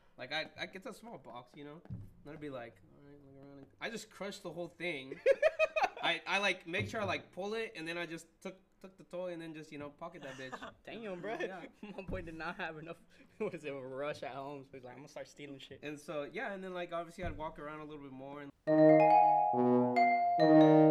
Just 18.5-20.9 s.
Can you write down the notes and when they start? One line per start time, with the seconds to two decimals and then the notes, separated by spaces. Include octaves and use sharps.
18.67 D#3 D#5
18.78 D#5
18.89 F5
19.00 G#5
19.10 F#5
19.54 B2
19.96 F5
20.39 D#3 D#5
20.61 D5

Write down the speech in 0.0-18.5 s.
Like I, I get a small box, you know. And I'd be like, all right, look around. I just crushed the whole thing. I, I like make sure I like pull it, and then I just took took the toy, and then just you know pocket that bitch. Damn, bro. Yeah. My boy did not have enough. Was it? A rush at home. So he's like, I'm gonna start stealing shit. And so yeah, and then like obviously I'd walk around a little bit more and